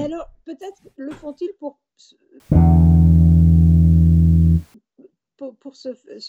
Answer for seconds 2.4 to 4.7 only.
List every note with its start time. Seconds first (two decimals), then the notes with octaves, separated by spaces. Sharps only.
2.52 E2 D3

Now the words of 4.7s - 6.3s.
pour, se,